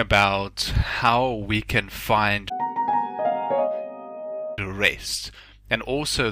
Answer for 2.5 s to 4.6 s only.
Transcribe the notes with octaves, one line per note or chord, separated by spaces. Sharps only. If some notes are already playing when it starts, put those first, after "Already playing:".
Already playing: F#5
A#5
A#5
G#5
A#5
D#5
F5
C#5
D#5